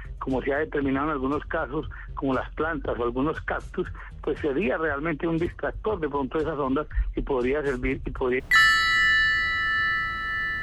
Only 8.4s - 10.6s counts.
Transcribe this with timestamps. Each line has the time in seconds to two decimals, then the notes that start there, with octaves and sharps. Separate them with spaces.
8.51 E6 A6 B6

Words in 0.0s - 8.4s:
como se ha determinado en algunos casos, como las plantas o algunos cactus, pues sería realmente un distractor de pronto de esas ondas y podría servir y podría